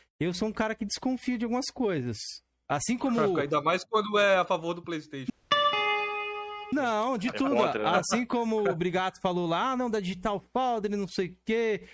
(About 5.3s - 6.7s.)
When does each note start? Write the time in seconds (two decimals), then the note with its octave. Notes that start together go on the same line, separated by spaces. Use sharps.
5.52 D5
5.73 G#4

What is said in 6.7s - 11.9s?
Não, de É tudo. contra, né? Assim como o Brigato falou lá, ah, não, da Digital Foundry, não sei o quê.